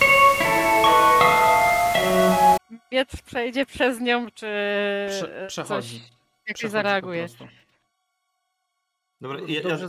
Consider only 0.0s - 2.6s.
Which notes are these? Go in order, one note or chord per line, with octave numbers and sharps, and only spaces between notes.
C#5
E4 A4
B4 D#5 C#6
E5 F5 A5 D#6 E6
F#3 E5
G#5